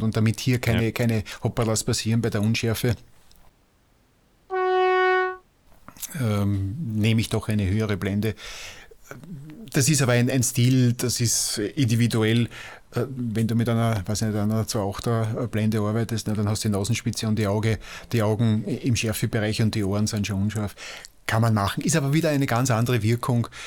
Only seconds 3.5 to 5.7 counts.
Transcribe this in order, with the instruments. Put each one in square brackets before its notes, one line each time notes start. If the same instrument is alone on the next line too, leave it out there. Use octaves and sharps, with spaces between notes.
[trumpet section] F#4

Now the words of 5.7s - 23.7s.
ähm, nehme ich doch eine höhere Blende. Das ist aber ein, ein Stil, das ist individuell. Äh, wenn du mit einer, weiß nicht, einer 2.8er Blende arbeitest, dann hast du die Nasenspitze und die, Auge, die Augen im Schärfebereich und die Ohren sind schon unscharf. Kann man machen. Ist aber wieder eine ganz andere Wirkung,